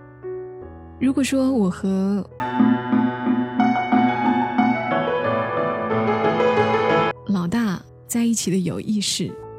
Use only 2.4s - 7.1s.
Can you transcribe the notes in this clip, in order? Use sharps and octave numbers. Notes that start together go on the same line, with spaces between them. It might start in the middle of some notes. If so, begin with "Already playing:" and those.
Already playing: B2 A5
B2
B2
B2
B2 F#5
F#5
B2 F#5
G#5
B2 A5
A5
B2 F#5
E5
E3 C#5
B4
A2 D5
E3 D5
A2 A4
G#4
E3 G#4
B4
A2 G#4
A4
E3 B4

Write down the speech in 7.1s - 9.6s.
老大在一起的友谊是